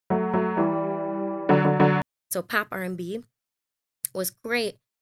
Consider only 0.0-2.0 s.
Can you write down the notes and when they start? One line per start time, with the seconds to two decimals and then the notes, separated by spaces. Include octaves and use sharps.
0.10 F#3 A3
0.34 F#3 A3
0.57 E3 G3
1.49 D3 F#3
1.65 D3 F#3
1.80 D3 F#3